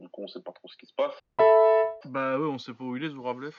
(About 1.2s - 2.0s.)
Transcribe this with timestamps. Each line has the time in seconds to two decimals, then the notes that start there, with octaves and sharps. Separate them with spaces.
1.39 A4 E5 B5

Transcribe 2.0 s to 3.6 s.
Bah ouais, on sait pas où il est, Zouravlev.